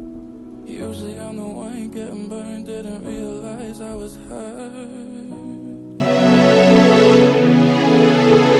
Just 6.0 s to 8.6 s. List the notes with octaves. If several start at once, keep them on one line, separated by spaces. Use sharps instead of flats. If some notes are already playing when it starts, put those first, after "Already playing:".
Already playing: C#3 F#3 B3 E5
A4 C#5
G#4 B4
C#3 E3 B3 A4
G#4
A4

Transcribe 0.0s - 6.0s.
Usually I'm the one getting burned, didn't realize I was hurting